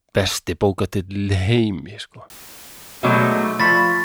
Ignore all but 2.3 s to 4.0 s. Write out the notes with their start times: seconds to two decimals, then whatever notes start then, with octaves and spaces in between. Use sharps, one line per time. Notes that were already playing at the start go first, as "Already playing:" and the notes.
3.03 B2 F#3 G#3 A3 D#4 D6
3.60 F3 B5 C#6 A6 B6